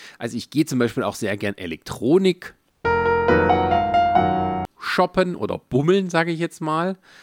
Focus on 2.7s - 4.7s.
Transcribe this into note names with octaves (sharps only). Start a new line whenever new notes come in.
F1 A#4
A#4
F2 D#3 F#3 A#3 B4
F#5
G#1 F5
F5
F#2 D#3 F#3 F#5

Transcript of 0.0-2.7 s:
Also ich gehe zum Beispiel auch sehr gern Elektronik